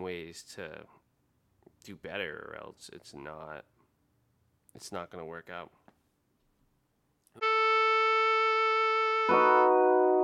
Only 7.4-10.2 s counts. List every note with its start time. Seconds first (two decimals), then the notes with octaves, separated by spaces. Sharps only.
7.42 A4
9.29 D#4 F#4 B4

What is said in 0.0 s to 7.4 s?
ways to do better, or else it's not. It's not gonna work out. You